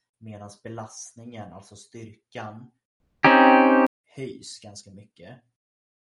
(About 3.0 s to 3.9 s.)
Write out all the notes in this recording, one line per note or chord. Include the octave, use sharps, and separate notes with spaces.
C4 C#4 D#4 G4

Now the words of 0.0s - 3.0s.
Medan belastningen, alltså styrkan,